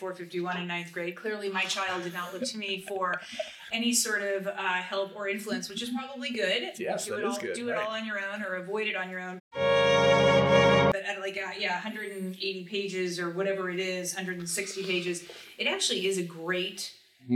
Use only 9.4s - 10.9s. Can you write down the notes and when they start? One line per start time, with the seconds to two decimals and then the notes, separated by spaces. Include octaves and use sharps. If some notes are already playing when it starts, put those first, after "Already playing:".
9.58 F2 C#3 G3 C#4 A#4 C#5
10.47 A#4 C#5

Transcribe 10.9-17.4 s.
But at like, uh, yeah, 180 pages or whatever it is, 160 pages, it actually is a great